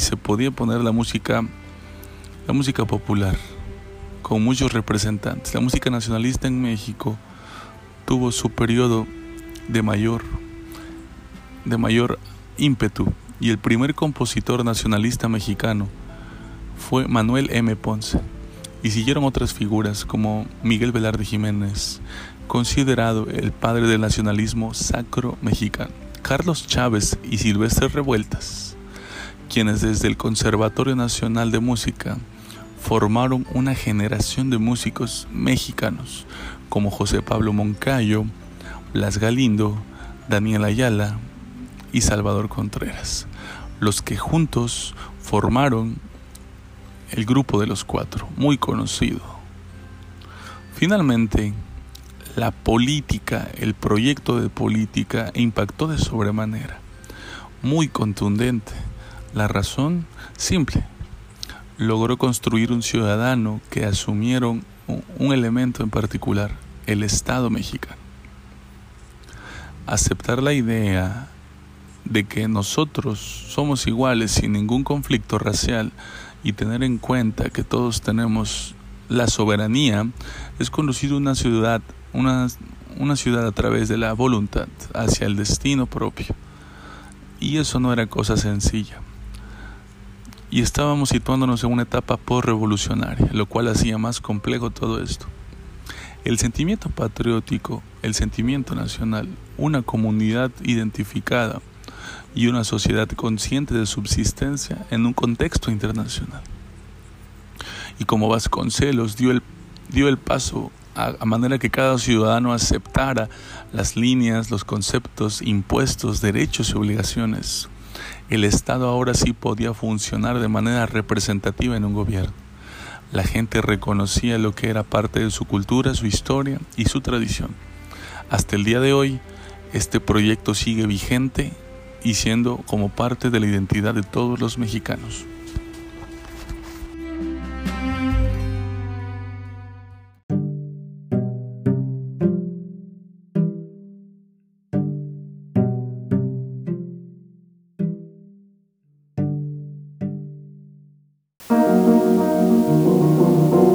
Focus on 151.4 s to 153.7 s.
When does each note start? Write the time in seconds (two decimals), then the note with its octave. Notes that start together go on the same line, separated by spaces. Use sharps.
151.50 A#3 D#4
151.66 F#3
151.84 A#3 D#4
152.00 F#3
152.17 A#3 D#4
152.34 F#3
152.50 A#3 D#4
152.68 D#3
152.85 F#3 B3 D4 F4
153.01 D#3
153.18 F#3 B3 D4 F4
153.34 D#3
153.51 F#3 B3 D4 F4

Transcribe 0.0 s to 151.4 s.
se podía poner la música la música popular con muchos representantes. La música nacionalista en México tuvo su periodo de mayor de mayor ímpetu y el primer compositor nacionalista mexicano fue Manuel M. Ponce y siguieron otras figuras como Miguel Velarde Jiménez, considerado el padre del nacionalismo sacro mexicano. Carlos Chávez y Silvestre Revueltas, quienes desde el Conservatorio Nacional de Música formaron una generación de músicos mexicanos como José Pablo Moncayo, Blas Galindo, Daniel Ayala y Salvador Contreras, los que juntos formaron el grupo de los cuatro, muy conocido. Finalmente, la política, el proyecto de política impactó de sobremanera, muy contundente. La razón, simple, logró construir un ciudadano que asumieron un elemento en particular, el Estado mexicano. aceptar la idea de que nosotros somos iguales sin ningún conflicto racial y tener en cuenta que todos tenemos la soberanía es conducir una ciudad, una, una ciudad a través de la voluntad hacia el destino propio. Y eso no era cosa sencilla. Y estábamos situándonos en una etapa post-revolucionaria, lo cual hacía más complejo todo esto. El sentimiento patriótico, el sentimiento nacional, una comunidad identificada y una sociedad consciente de subsistencia en un contexto internacional. Y como Vasconcelos dio el, dio el paso a, a, manera que cada ciudadano aceptara las líneas, los conceptos, impuestos, derechos y obligaciones, el Estado ahora sí podía funcionar de manera representativa en un gobierno. La gente reconocía lo que era parte de su cultura, su historia y su tradición. Hasta el día de hoy, este proyecto sigue vigente y siendo como parte de la identidad de todos los mexicanos.